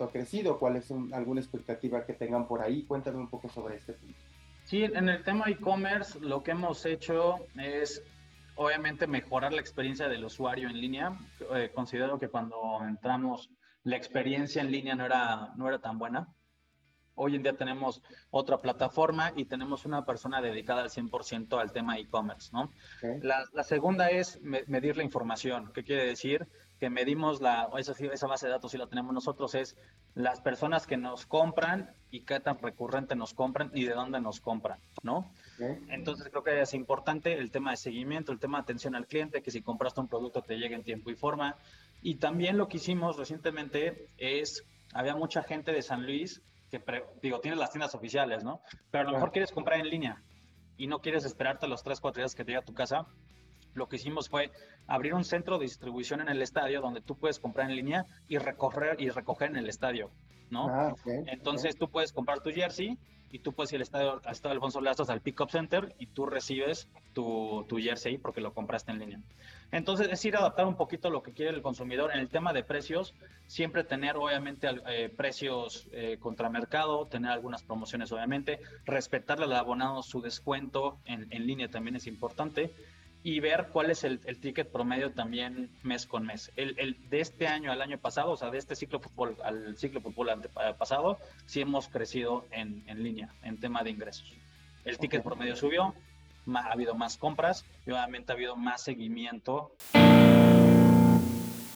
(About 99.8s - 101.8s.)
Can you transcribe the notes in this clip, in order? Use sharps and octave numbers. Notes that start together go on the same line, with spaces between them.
F2 A#2 A#3 D4